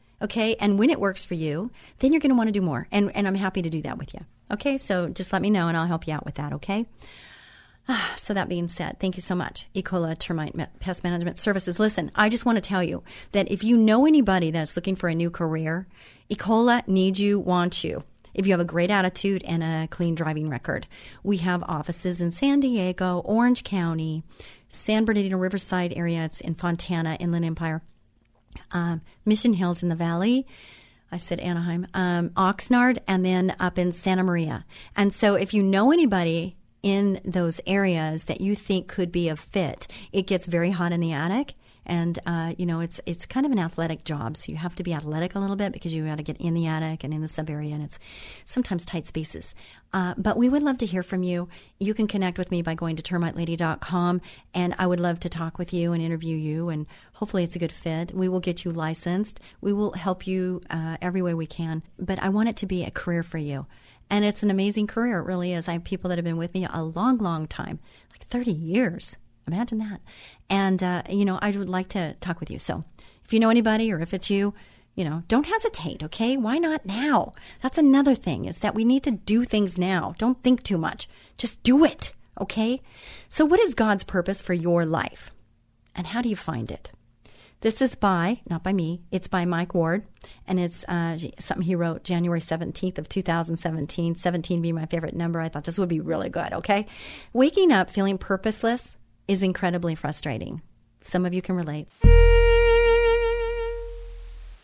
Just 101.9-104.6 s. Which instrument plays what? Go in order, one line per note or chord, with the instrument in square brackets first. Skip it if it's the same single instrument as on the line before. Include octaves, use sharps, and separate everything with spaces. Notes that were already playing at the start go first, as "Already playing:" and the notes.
[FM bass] E1 [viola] A#4